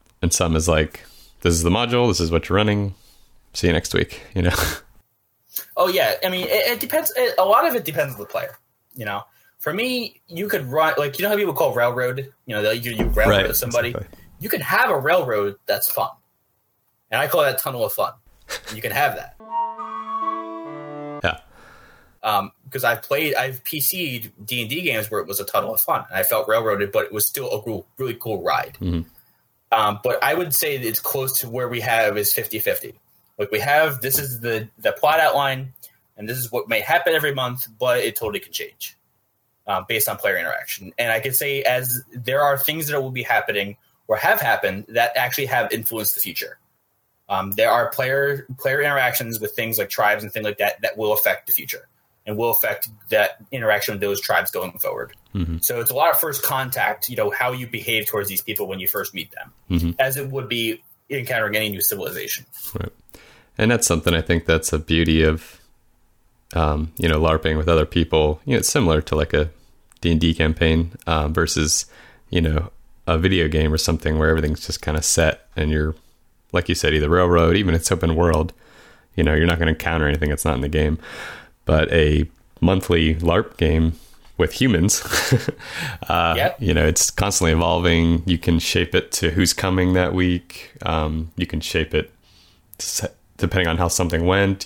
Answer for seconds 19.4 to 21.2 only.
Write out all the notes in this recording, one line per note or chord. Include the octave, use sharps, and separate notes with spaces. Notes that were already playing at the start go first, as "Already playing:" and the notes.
Already playing: A3
A#5
A3 C#6 D#6
E4
D3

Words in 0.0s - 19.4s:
and some is like this is the module, this is what you're running, see you next week you know Oh yeah, I mean it, it depends. It, a lot of it depends on the player. You know, for me, you could run like you know how people call railroad. You know, you, you railroad somebody. exactly. You can have a railroad that's fun, and I call that tunnel of fun. You can have that.